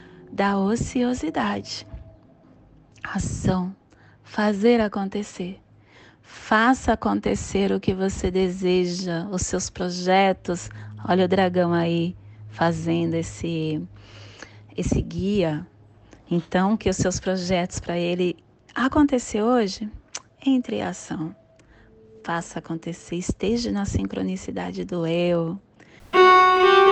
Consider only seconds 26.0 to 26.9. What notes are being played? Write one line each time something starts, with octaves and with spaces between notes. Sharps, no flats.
F#4
F#4 G4